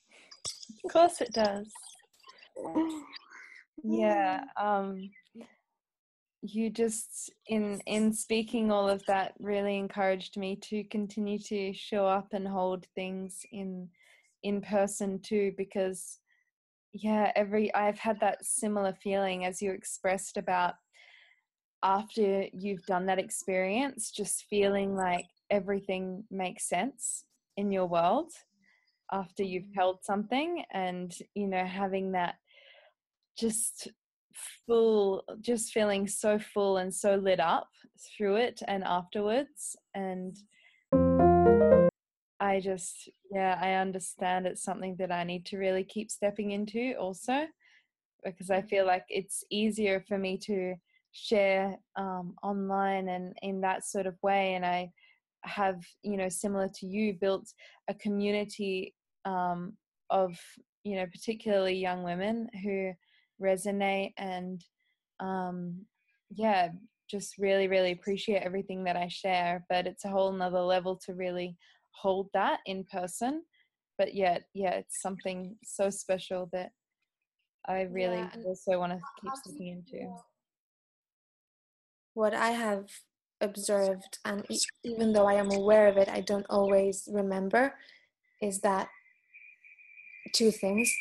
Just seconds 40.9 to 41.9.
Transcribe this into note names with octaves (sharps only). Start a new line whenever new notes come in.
F2 C4
F2 F4
G#3 A#4
D#5
F3 C5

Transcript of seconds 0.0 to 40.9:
of course it does. Yeah. Um, you just in in speaking all of that really encouraged me to continue to show up and hold things in in person too because yeah every i've had that similar feeling as you expressed about after you've done that experience just feeling like everything makes sense in your world after you've mm-hmm. held something and you know having that just full just feeling so full and so lit up through it and afterwards. And